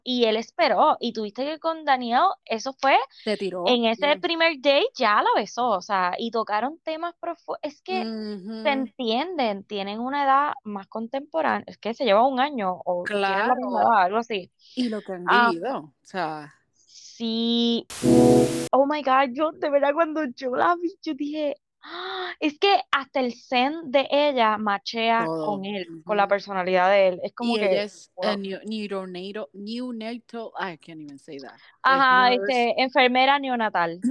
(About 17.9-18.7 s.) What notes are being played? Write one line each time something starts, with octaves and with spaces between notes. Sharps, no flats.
C#2 B2 G#3 B3 E4